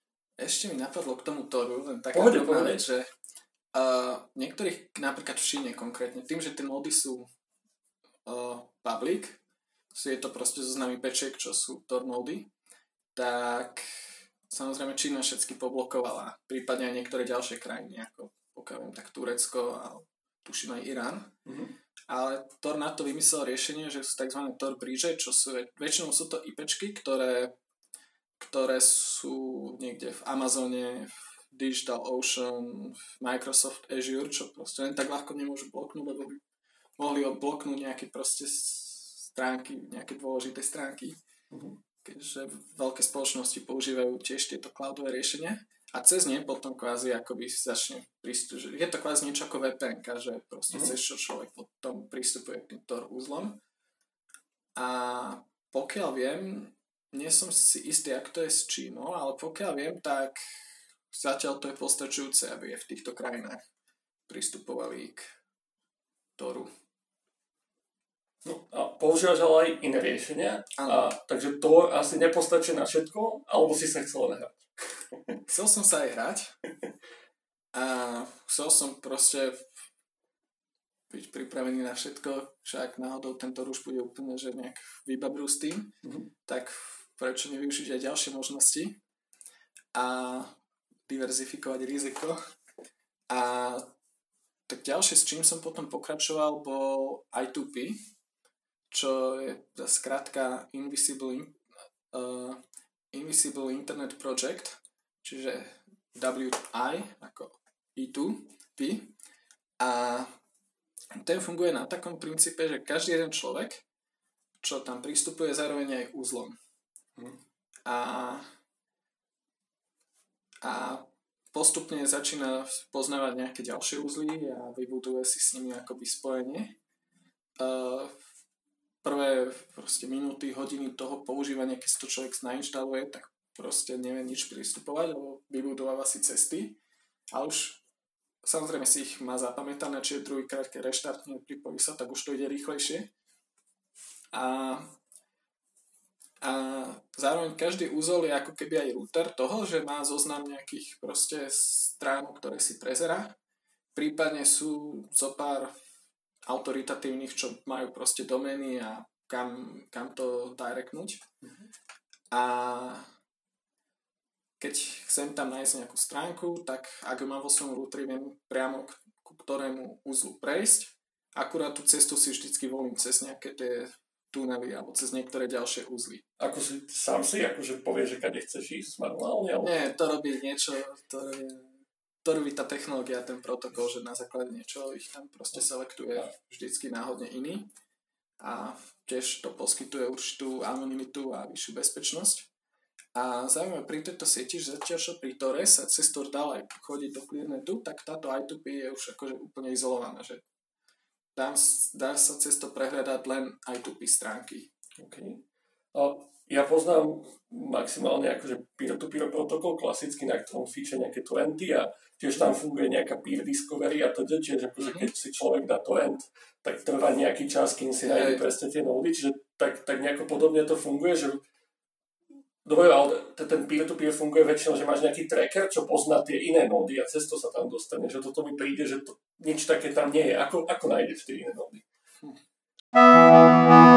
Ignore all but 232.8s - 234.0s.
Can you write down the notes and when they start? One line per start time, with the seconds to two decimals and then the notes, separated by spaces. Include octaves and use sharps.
232.95 B3 E5
233.14 E3
233.32 B3
233.51 E3
233.69 B3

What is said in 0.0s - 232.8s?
Ešte mi napadlo k tomu Toru, len taká pohode, pohode. vec, že uh, niektorých, napríklad v Číne konkrétne, tým, že tie módy sú uh, public, je to proste zoznamy pečiek, čo sú Tor tak samozrejme Čína všetky poblokovala, prípadne aj niektoré ďalšie krajiny, ako pokiaľ viem, tak Turecko a tuším aj Irán. Mm-hmm. Ale Tor na to vymyslel riešenie, že sú tzv. Tor bridge, čo sú, väčšinou sú to IPčky, ktoré, ktoré sú niekde v Amazone, v Digital Ocean, v Microsoft Azure, čo proste len tak ľahko nemôžu bloknúť, lebo by mohli odbloknúť nejaké proste stránky, nejaké dôležité stránky. Mm-hmm. Keďže veľké spoločnosti používajú tiež tieto cloudové riešenia a cez ne potom kvázi akoby začne prístup, že je to kvázi niečo ako VPN, že proste mm-hmm. cez čo človek potom prístupuje k týmto úzlom. A pokiaľ viem, nie som si istý, ak to je s Čínou, ale pokiaľ viem, tak zatiaľ to je postačujúce, aby je v týchto krajinách pristupovali k Toru. No, a používaš ale aj iné riešenia, a, takže to asi nepostačí na všetko, alebo si sa chcel hrať. Chcel som sa aj hrať a chcel som proste byť pripravený na všetko, však náhodou tento už bude úplne, že nejak vybabrú s tým, mm-hmm. tak prečo nevyužiť aj ďalšie možnosti a diverzifikovať riziko. A tak ďalšie, s čím som potom pokračoval, bol I2P, čo je skrátka Invisible, uh, Invisible Internet Project, čiže WI ako I2P. A ten funguje na takom princípe, že každý jeden človek, čo tam pristupuje, zároveň aj úzlom. Hm. A, a postupne začína poznávať nejaké ďalšie úzly a vybuduje si s nimi akoby spojenie. Uh, prvé proste minúty, hodiny toho používania, keď si to človek nainštaluje, tak proste nevie nič pristupovať, lebo vybudováva si cesty. A už Samozrejme si ich má zapamätané, čiže druhýkrát, keď reštartne, pripojí sa, tak už to ide rýchlejšie. A, a zároveň každý úzol je ako keby aj router toho, že má zoznam nejakých proste stránok, ktoré si prezera. Prípadne sú zo pár autoritatívnych, čo majú proste domény a kam, kam to directnúť. Mm-hmm. A keď chcem tam nájsť nejakú stránku, tak ak mám vo svojom routeri, viem priamo k, ku ktorému úzlu prejsť. Akurát tú cestu si vždycky volím cez nejaké tie tunely alebo cez niektoré ďalšie úzly. Ako si sám si akože povie, že kade chceš ísť manuálne? Ale... Nie, to robí niečo, to robí, to robí tá technológia, ten protokol, že na základe niečo ich tam proste selektuje vždycky náhodne iný a tiež to poskytuje určitú anonymitu a vyššiu bezpečnosť. A zaujímavé pri tejto sieti, že zatiaľ, čo pri Tore sa cez Tor dal aj chodiť do Clearnetu, tak táto I2P je už akože úplne izolovaná, že dá, dá sa cez to prehľadať len I2P stránky. Okay. A ja poznám maximálne akože peer-to-peer protokol klasicky, na ktorom fíče nejaké torrenty a tiež tam funguje nejaká peer discovery a to čiže akože keď si človek dá torrent, tak trvá nejaký čas, kým si nájde presne tie nódy, čiže tak, tak nejako podobne to funguje, že Dobre, ale ten peer-to-peer funguje väčšinou, že máš nejaký tracker, čo pozná tie iné nódy a cez to sa tam dostane. Že toto mi príde, že to, nič také tam nie je. Ako, ako nájdeš tie iné nódy?